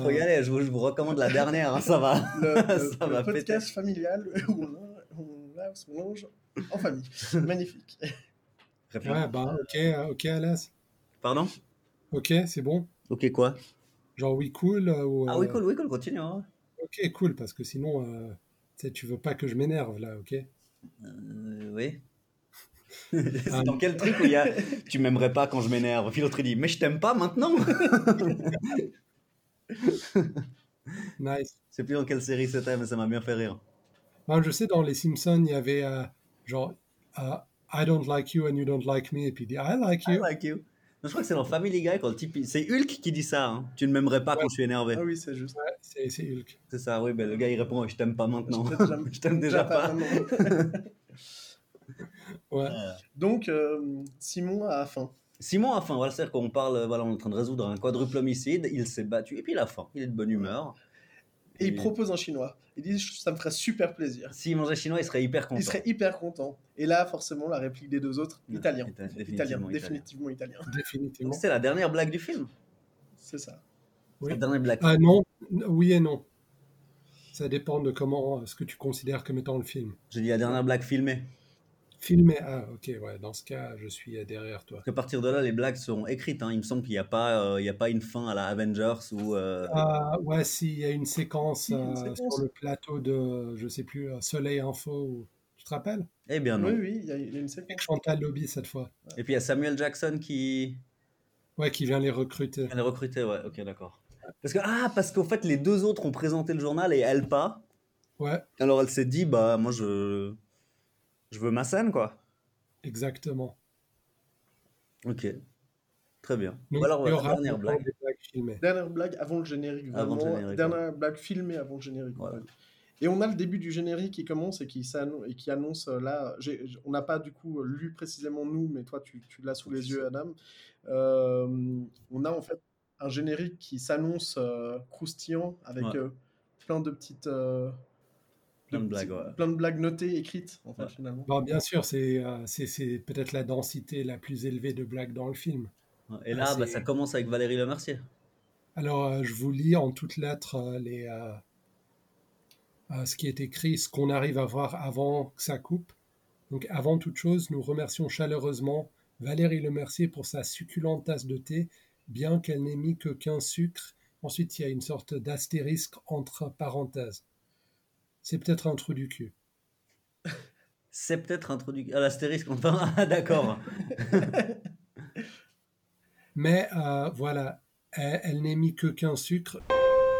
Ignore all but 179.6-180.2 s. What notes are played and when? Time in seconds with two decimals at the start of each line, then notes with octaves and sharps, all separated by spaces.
179.70 C5